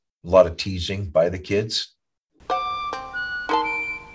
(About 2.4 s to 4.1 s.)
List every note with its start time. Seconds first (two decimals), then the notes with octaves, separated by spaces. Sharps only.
2.50 C5 F#5 D6
2.93 C4
3.14 F#6
3.49 D#4 A#4 A5 C6
3.64 D7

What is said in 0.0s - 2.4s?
a lot of teasing by the kids